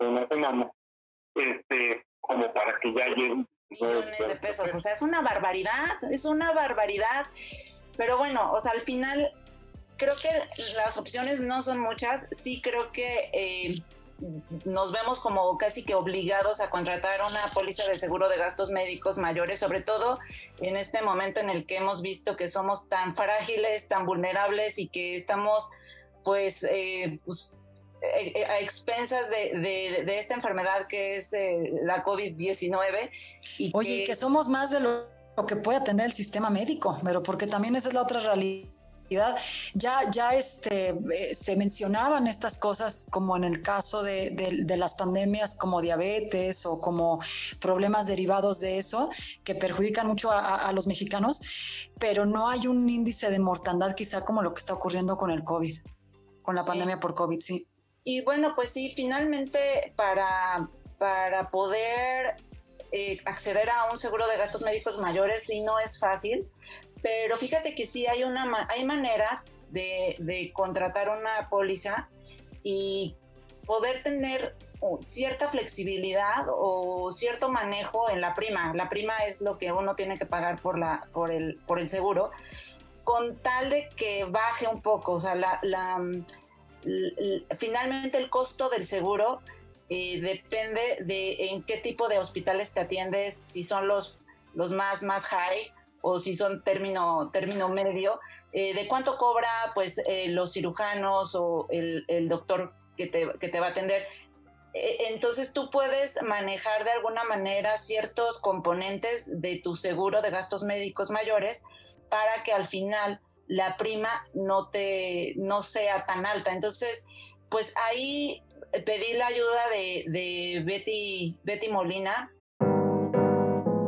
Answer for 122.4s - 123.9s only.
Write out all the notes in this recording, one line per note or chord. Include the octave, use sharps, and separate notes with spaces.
G#2 D#3 G3 B3
G#2 D#3 G3 B3
A2 F3 G#3 B3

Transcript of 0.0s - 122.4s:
una semana, este, como para que ya llegue millones de pesos. O sea, es una barbaridad, es una barbaridad. Pero bueno, o sea, al final creo que las opciones no son muchas. Sí creo que eh, nos vemos como casi que obligados a contratar una póliza de seguro de gastos médicos mayores, sobre todo en este momento en el que hemos visto que somos tan frágiles, tan vulnerables y que estamos pues, eh, pues a expensas de, de, esta enfermedad que es eh, la COVID-19. Oye, que... somos más de lo que puede atender el sistema médico, pero porque también esa es la otra realidad ya, ya este, eh, se mencionaban estas cosas como en el caso de, las pandemias como diabetes o como problemas derivados de eso que perjudican mucho a, los mexicanos, pero no hay un índice de mortandad quizá como lo que está ocurriendo con el COVID, con la pandemia por COVID, sí. Y bueno, pues sí, finalmente para, para poder eh, acceder a un seguro de gastos médicos mayores sí no es fácil, pero fíjate que sí hay, una, hay maneras de, contratar una póliza y poder tener cierta flexibilidad o cierto manejo en la prima. La prima es lo que uno tiene que pagar por, la, por, el, por el seguro, con tal de que baje un poco. O sea, la, finalmente el costo del seguro eh, depende de en qué tipo de hospitales te atiendes, si son los, los más, más high o si son término, término medio, eh, de cuánto cobra pues eh, los cirujanos o el, doctor que te, que te, va a atender. Entonces tú puedes manejar de alguna manera ciertos componentes de tu seguro de gastos médicos mayores para que al final la prima no te no sea tan alta. Entonces, pues ahí pedí la ayuda de, de Betty, Betty Molina,